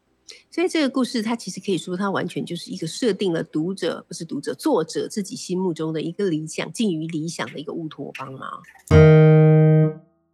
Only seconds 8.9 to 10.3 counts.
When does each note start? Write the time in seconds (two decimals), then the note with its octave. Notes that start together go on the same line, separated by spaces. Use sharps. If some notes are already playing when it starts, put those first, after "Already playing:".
8.91 D#3